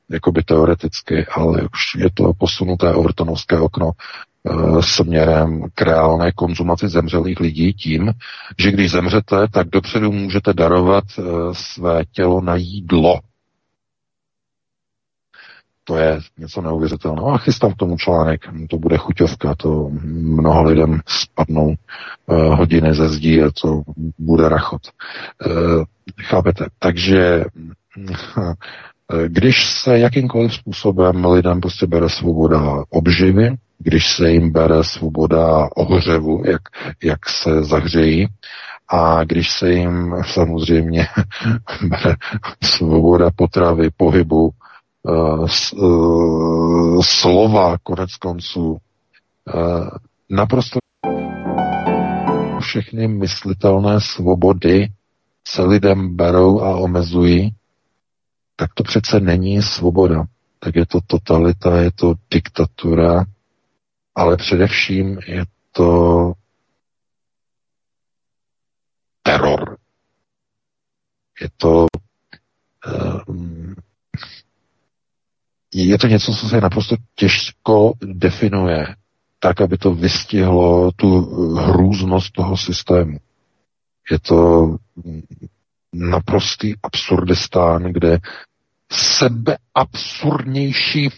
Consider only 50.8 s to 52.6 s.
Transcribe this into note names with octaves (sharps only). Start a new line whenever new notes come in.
E2 D3 F#3 A3 C4 G5
E2 D3 F#3 A3 C4
F#5
G5
E2 D3 F#3 A3 C4 A5
E2 D3 F#3 A3 C4 B5